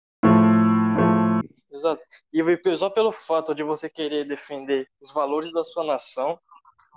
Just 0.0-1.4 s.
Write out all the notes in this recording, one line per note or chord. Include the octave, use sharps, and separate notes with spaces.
A2 F3 A3
A2 F3 A3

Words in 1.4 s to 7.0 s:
Exato. E só pelo fato de você querer defender os valores da sua nação,